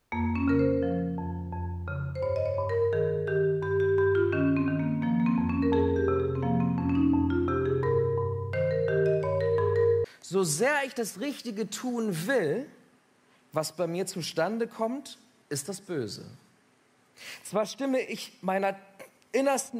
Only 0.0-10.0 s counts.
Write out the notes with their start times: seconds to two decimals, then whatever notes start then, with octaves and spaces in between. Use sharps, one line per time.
0.12 F2 A#3
0.35 C#4
0.48 C#3 A#4
0.59 C5
0.83 F3
1.18 F2
1.52 F2
1.88 C#3
2.15 C5
2.22 G2 C#5
2.36 D#5
2.46 C#5
2.58 G2
2.69 A#4
2.93 D#3 G#4
3.27 D#3 G4
3.63 G2 G4
3.80 G4
3.98 G2 G4
4.15 F4
4.32 D#3 C#4
4.57 C4
4.68 D#3
4.79 A#3
5.02 F3 A#3
5.20 A#3
5.26 C4
5.38 F2
5.49 C#4
5.62 A#4
5.73 F2 G#4
5.96 G4
6.08 C3
6.20 G#4
6.35 C4
6.43 F3 A#3
6.60 C4
6.78 F2 C#4
6.89 C#4
6.95 D#4
7.13 F2
7.30 F4
7.48 C3 G4
7.66 G#4
7.83 G2 A#4
8.18 G2
8.53 D#3 C5
8.71 A#4
8.88 D#3 G4
9.06 D#5
9.23 G2 C#5
9.41 A#4
9.58 G2 G#4
9.76 A#4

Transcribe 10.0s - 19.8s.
so sehr ich das Richtige tun will, was bei mir zustande kommt, ist das Böse. Zwar stimme ich meiner innersten